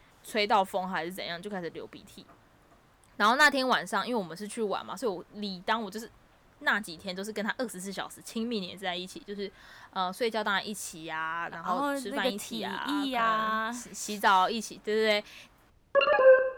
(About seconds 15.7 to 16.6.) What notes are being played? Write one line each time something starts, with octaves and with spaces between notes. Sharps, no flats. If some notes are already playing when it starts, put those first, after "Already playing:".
C#5
F6
D5
G#5
C5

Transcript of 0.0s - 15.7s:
吹到风还是怎样，就开始流鼻涕。然后那天晚上，因为我们是去玩嘛，所以我理当我就是那几天都是跟他二十四小时亲密黏在一起，就是呃睡觉当然一起呀、啊，然后吃饭一起啊，啊洗洗澡一起，对不对，对？